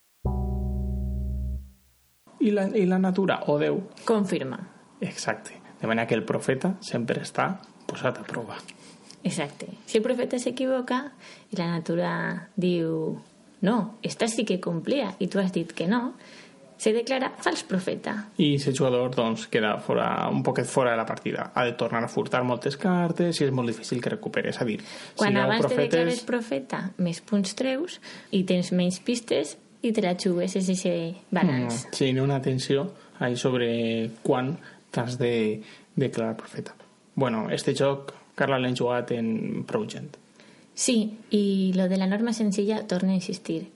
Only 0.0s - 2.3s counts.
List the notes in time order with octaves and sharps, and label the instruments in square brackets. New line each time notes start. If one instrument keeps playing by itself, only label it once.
[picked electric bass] C2 B2 G3